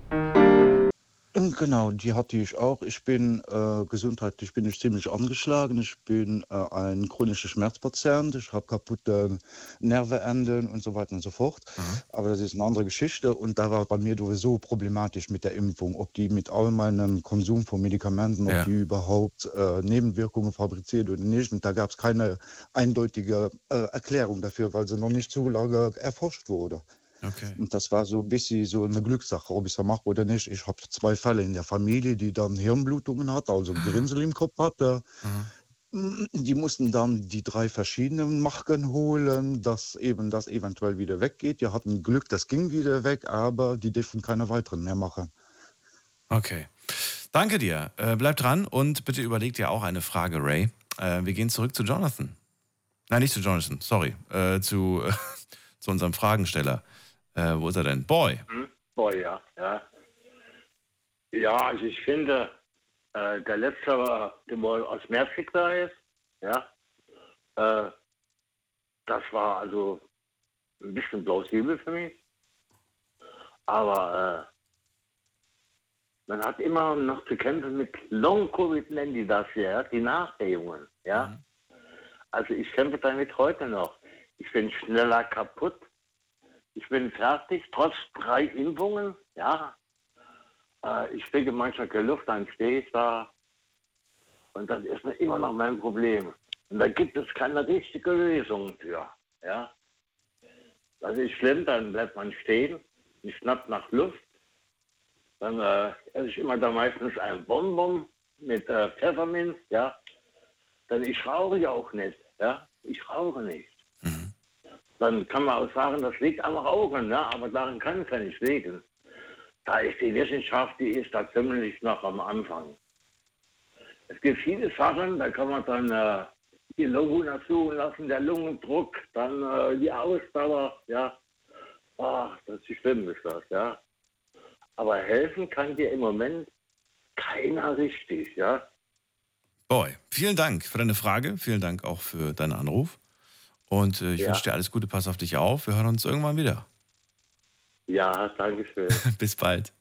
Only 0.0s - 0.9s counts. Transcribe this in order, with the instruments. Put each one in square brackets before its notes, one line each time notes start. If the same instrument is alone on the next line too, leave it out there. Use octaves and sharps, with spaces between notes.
[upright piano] D#3
G3 A#3 D4
C3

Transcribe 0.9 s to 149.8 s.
Und Genau, die hatte ich auch. Ich bin äh, gesundheitlich bin ich ziemlich angeschlagen. Ich bin äh, ein chronischer Schmerzpatient. Ich habe kaputte Nervenenden und so weiter und so fort. Aber das ist eine andere Geschichte. Und da war bei mir sowieso problematisch mit der Impfung, ob die mit all meinem Konsum von Medikamenten, ob Ja. die überhaupt äh, Nebenwirkungen fabriziert oder nicht. Und da gab es keine eindeutige äh, Erklärung dafür, weil sie noch nicht so lange erforscht wurde. Okay. Und das war so ein bisschen so eine Glückssache, ob ich es mache oder nicht. Ich habe zwei Fälle in der Familie, die dann Hirnblutungen hat, also Grinsel im Kopf hatte. Die mussten dann die drei verschiedenen Masken holen, dass eben das eventuell wieder weggeht. Die hatten Glück, das ging wieder weg, aber die dürfen keine weiteren mehr machen. Okay. Danke dir. Äh, bleib dran und bitte überleg dir auch eine Frage, Ray. Äh, wir gehen zurück zu Jonathan. Nein, nicht zu Jonathan, sorry. Äh, zu, zu unserem Fragensteller. Äh, wo ist er denn? Boy. Hm? Boy, ja, ja. Ja, also ich finde, äh, der letzte, der wohl aus Mexiko da ist, ja, äh, das war also ein bisschen plausibel für mich. Aber äh, man hat immer noch zu kämpfen mit Long-Covid, nennen die das ja, die Nachwehungen, ja. Also ich kämpfe damit heute noch. Ich bin schneller kaputt. Ich bin fertig, trotz drei Impfungen, ja. Äh, ich kriege manchmal keine Luft, dann stehe ich da. Und das ist immer noch mein Problem. Und da gibt es keine richtige Lösung für, ja. Das ist schlimm, dann bleibt man stehen, und schnappt nach Luft. Dann äh, esse ich immer da meistens ein Bonbon mit äh, Pfefferminz, ja. Denn ich rauche ja auch nicht, ja. Ich rauche nicht. Dann kann man auch sagen, das liegt am Rauchen, ja, aber daran kann es ja nicht liegen. Da ist die Wissenschaft, die ist da ziemlich noch am Anfang. Es gibt viele Sachen, da kann man dann äh, die untersuchen lassen, der Lungendruck, dann äh, die Ausdauer, ja. Ach, das ist schlimm, ist das, ja. Aber helfen kann dir im Moment keiner richtig, ja. Boy, vielen Dank für deine Frage. Vielen Dank auch für deinen Anruf. Und äh, ich Ja. wünsche dir alles Gute, pass auf dich auf. Wir hören uns irgendwann wieder. Ja, danke schön. Bis bald.